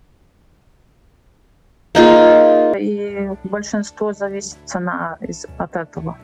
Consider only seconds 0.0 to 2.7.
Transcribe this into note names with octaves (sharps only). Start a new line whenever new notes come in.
A#3 D#4 F4 G#4